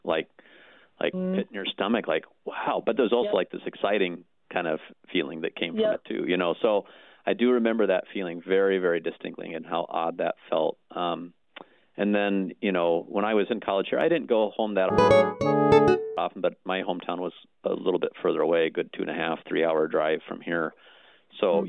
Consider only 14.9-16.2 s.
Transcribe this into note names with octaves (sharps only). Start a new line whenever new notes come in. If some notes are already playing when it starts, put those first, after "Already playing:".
Already playing: G#2 F#3 A3 D4 G#4
B4
C#5
D3 A3 D4 G#4 C#5
A4
F#4